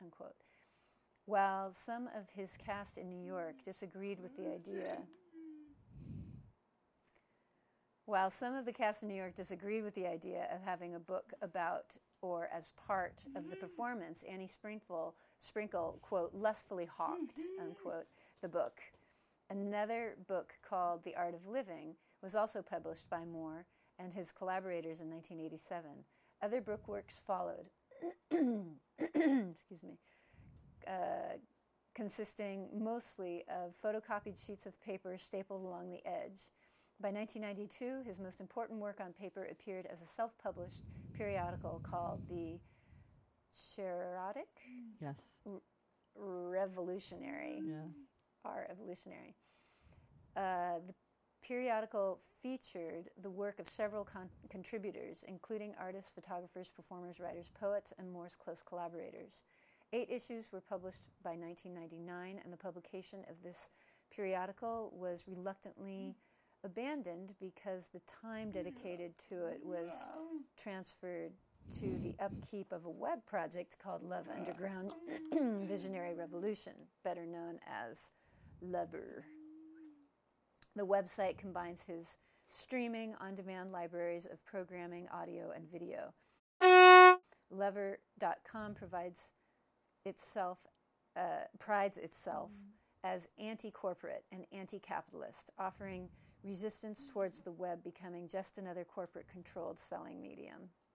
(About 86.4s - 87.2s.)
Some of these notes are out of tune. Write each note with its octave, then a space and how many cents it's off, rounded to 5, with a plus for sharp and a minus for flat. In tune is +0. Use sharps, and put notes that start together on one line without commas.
F#4 -20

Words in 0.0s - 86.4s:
Unquote. While some of his cast in New York disagreed with the idea, while some of the cast in New York disagreed with the idea of having a book about or as part of the performance, Annie Sprinkle, Sprinkle quote, lustfully hawked, unquote, the book. Another book called The Art of Living was also published by Moore and his collaborators in 1987. Other book works followed. Excuse me. Uh, consisting mostly of photocopied sheets of paper stapled along the edge. By 1992, his most important work on paper appeared as a self published periodical called the Cherotic Yes. Revolutionary. Yeah. R Evolutionary. Uh, the periodical featured the work of several con- contributors, including artists, photographers, performers, writers, poets, and Moore's close collaborators. Eight issues were published by 1999, and the publication of this periodical was reluctantly abandoned because the time dedicated to it was transferred to the upkeep of a web project called Love Underground Visionary Revolution, better known as LUVeR. The website combines his streaming on demand libraries of programming, audio, and video.